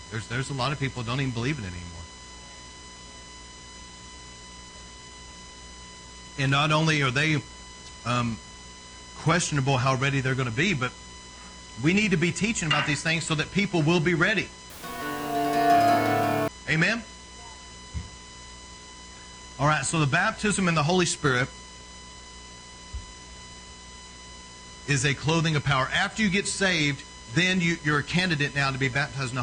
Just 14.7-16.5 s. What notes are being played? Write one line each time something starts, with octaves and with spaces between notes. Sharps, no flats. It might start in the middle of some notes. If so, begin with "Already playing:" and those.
B3 F#4
D3
A#3
D3
F#4
A#3 F4
A2 G#4
G#4
B3 A4
D3
A3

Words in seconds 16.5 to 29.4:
Amen? All right, so the baptism in the Holy Spirit is a clothing of power. After you get saved, then you, are a candidate now to be baptized in the